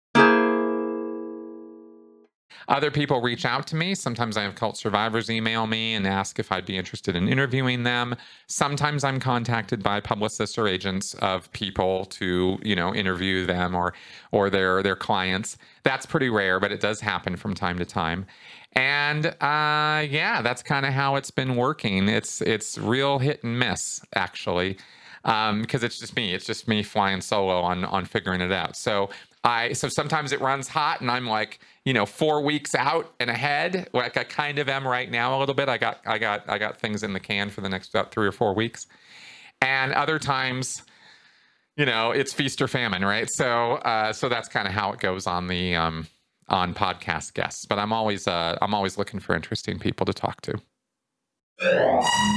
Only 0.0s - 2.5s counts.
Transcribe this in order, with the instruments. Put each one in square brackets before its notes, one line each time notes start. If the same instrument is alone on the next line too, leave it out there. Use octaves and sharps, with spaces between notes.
[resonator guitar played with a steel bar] A#3 E4 G#4 C5